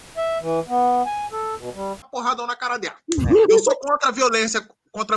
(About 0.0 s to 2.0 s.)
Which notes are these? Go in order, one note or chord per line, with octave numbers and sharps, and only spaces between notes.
E5
E3
B3
G#5
A4
B2
G3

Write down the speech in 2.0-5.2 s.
porradão na cara dela. Eu sou contra a violência contra